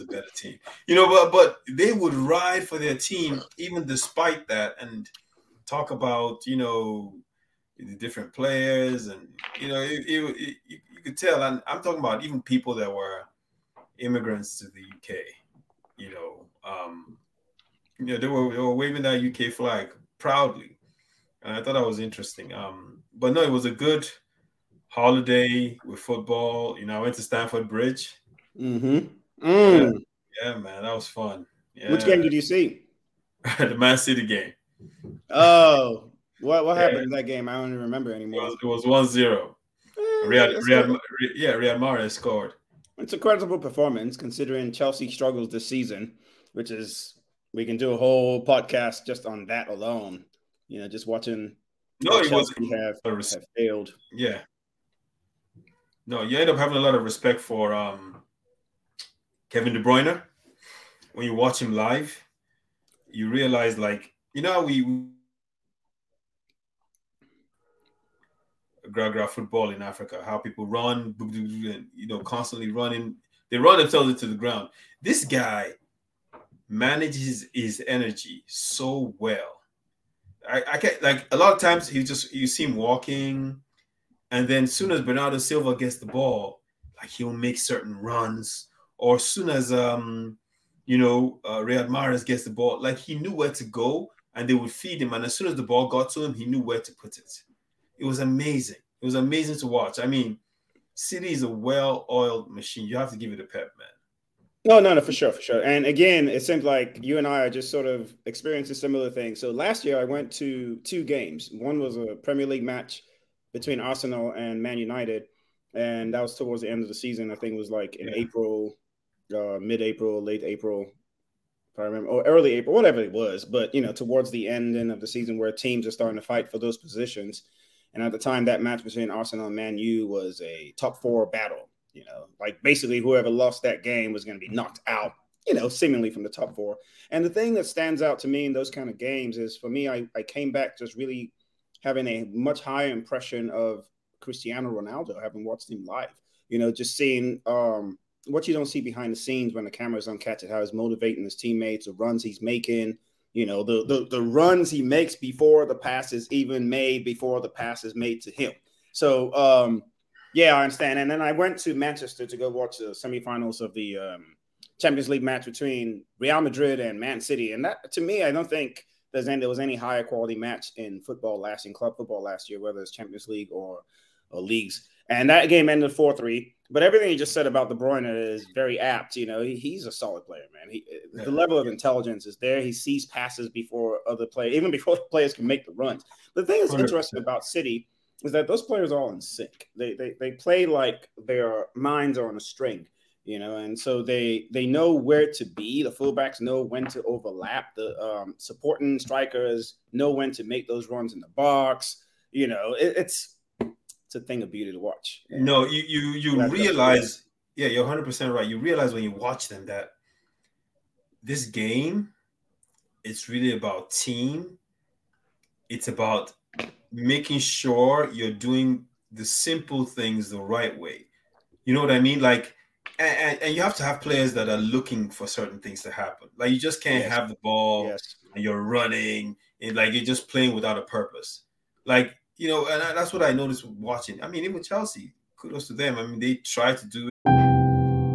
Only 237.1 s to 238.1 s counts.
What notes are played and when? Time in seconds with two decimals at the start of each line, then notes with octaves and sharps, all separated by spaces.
237.25 F1 E2 C3 G3 G5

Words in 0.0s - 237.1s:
better team, you know. But but they would ride for their team even despite that, and talk about you know the different players and you know it, it, it, you, could tell and i'm talking about even people that were immigrants to the uk you know um you know they were, they were waving that uk flag proudly. And i thought that was interesting. Um but no it was a good holiday with football. You know i went to stamford bridge. Mm-hmm. Mm. Yeah, yeah, man that was fun. Yeah. which game did you see? The man city game Oh, what what happened yeah. in that game? I don't even remember anymore. It was, one zero. Eh, Riyad, Riyad, yeah, Riyad Mahrez scored. It's a credible performance considering Chelsea struggles this season, which is we can do a whole podcast just on that alone. You know, just watching. No, it was have, have failed. Yeah. No, you end up having a lot of respect for um, Kevin De Bruyne when you watch him live. You realize like you know we Gragra football in Africa, how people run, you know, constantly running. They run themselves into the ground. This guy manages his energy so well. I, I can't like a lot of times he just you see him walking, and then soon as Bernardo Silva gets the ball, like he'll make certain runs, or soon as um you know uh, Riyad Mahrez gets the ball, like he knew where to go and they would feed him. And as soon as the ball got to him, he knew where to put it. It was amazing. It was amazing to watch. I mean, City is a well-oiled machine. You have to give it a pep, man. No, no, no, for sure, for sure. And again, it seems like you and I are just sort of experiencing similar things. So last year, I went to two games. One was a Premier League match between Arsenal and Man United, and that was towards the end of the season. I think it was like in yeah. April, uh, mid-April, late April, if I remember, or early April, whatever it was. But you know, towards the ending of the season, where teams are starting to fight for those positions, and at the time, that match between Arsenal and Man U was a top four battle. You know, like basically whoever lost that game was going to be knocked out. You know, seemingly from the top four. And the thing that stands out to me in those kind of games is, for me, I, I came back just really having a much higher impression of Cristiano Ronaldo, having watched him live. You know, just seeing um, what you don't see behind the scenes when the camera's on catch it, how he's motivating his teammates, the runs he's making, you know, the, the the runs he makes before the pass is even made, before the pass is made to him. So um, yeah, I understand. And then I went to Manchester to go watch the semifinals of the um, Champions League match between Real Madrid and Man City. And that to me, I don't think there's any, there was any higher quality match in football last in club football last year, whether it's Champions League or, or leagues. And that game ended 4 3. But everything you just said about De Bruyne is very apt. You know, he, he's a solid player, man. He, yeah. The level of intelligence is there. He sees passes before other players, even before the players can make the runs. The thing that's 100%. interesting about City is that those players are all in sync. They, they, they play like their minds are on a string you know, and so they they know where to be. The fullbacks know when to overlap. The um, supporting strikers know when to make those runs in the box. You know, it, it's it's a thing of beauty to watch. No, you you you realize, yeah, you're 100 percent right. You realize when you watch them that this game, it's really about team. It's about making sure you're doing the simple things the right way. You know what I mean? Like and, and, you have to have players that are looking for certain things to happen. Like you just can't yes. have the ball yes. and you're running and like you're just playing without a purpose. Like you know, and that's what I noticed watching. I mean, even Chelsea, kudos to them. I mean, they try to do